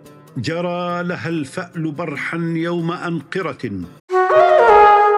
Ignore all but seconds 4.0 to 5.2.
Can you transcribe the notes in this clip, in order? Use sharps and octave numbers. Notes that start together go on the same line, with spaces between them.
F#4
D#5
F5
D#5
A#4
G#4